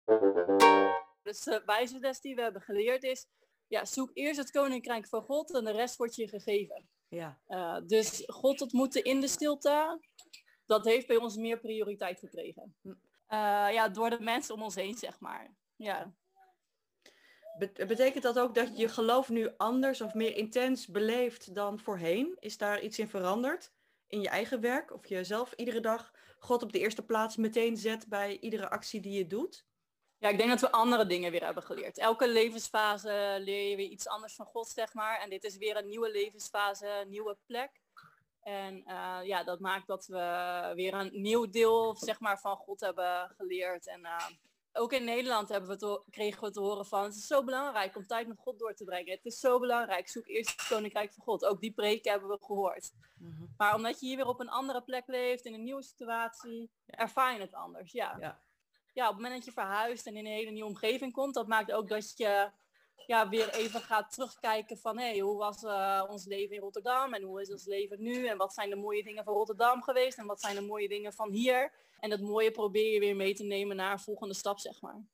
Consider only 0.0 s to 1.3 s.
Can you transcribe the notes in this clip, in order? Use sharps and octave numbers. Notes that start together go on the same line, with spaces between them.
A2
G2
F2
G2
A#4 C#5 G5 A#5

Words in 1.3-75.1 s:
Dus de wijze les die we hebben geleerd is, ja, zoek eerst het koninkrijk van God en de rest wordt je gegeven. Ja. Uh, dus God ontmoeten in de stilte, dat heeft bij ons meer prioriteit gekregen. Uh, ja, door de mensen om ons heen, zeg maar. Ja. Betekent dat ook dat je geloof nu anders of meer intens beleeft dan voorheen? Is daar iets in veranderd? In je eigen werk? Of je zelf iedere dag God op de eerste plaats meteen zet bij iedere actie die je doet? Ja, ik denk dat we andere dingen weer hebben geleerd. Elke levensfase leer je weer iets anders van God, zeg maar. En dit is weer een nieuwe levensfase, een nieuwe plek. En uh, ja, dat maakt dat we weer een nieuw deel zeg maar, van God hebben geleerd. En uh, ook in Nederland hebben we te, kregen we te horen van het is zo belangrijk om tijd met God door te brengen. Het is zo belangrijk. Zoek eerst het koninkrijk van God. Ook die preken hebben we gehoord. Mm -hmm. Maar omdat je hier weer op een andere plek leeft, in een nieuwe situatie, ja. ervaar je het anders. Ja. ja. Ja. op het moment dat je verhuist en in een hele nieuwe omgeving komt, dat maakt ook dat je ja, weer even gaat terugkijken van hé, hey, hoe was uh, ons leven in Rotterdam en hoe is ons leven nu en wat zijn de mooie dingen van Rotterdam geweest en wat zijn de mooie dingen van hier. En dat mooie probeer je weer mee te nemen naar een volgende stap, zeg maar.